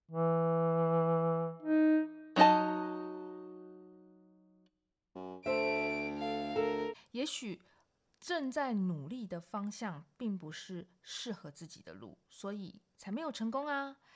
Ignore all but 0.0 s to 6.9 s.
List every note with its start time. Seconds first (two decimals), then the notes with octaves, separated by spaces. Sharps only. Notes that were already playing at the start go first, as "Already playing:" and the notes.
0.11 E3
1.62 D#4
2.36 F#3 D#4 E4 D#5 A5
5.15 F#2
5.46 D2 A3 C5 E5 D7
6.18 A4 F5
6.56 D2 A4 A#4